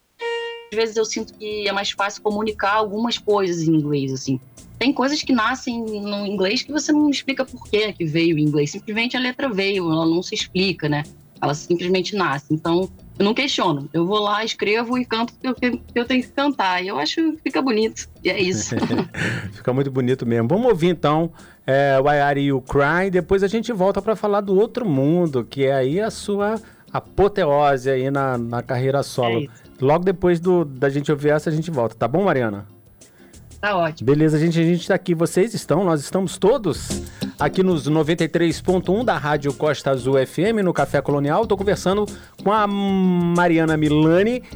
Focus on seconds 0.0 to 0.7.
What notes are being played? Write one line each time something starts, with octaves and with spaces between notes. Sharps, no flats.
A#4